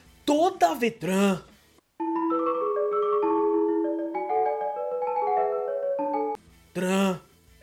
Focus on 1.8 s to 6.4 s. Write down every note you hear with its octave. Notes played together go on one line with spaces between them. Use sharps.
E4 A5
E4 B5
B4 E6
D6
B4 C#6
D6
G#4
D5
G#4 E6
D6
G#4 C#6
E4 A5
G#4
E4
E4
D5
D5
F#4 G#5
A4 F#5
D5 G#5
D5
B4
B4
G#5
B4 A5
G#5
G#4
F#5
B4 E5
B4
C#5
C#5
D4 A5
A4 G#5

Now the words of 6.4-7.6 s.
Tran.